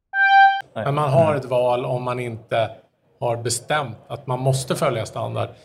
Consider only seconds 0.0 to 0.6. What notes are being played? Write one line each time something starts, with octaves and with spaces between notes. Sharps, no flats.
G5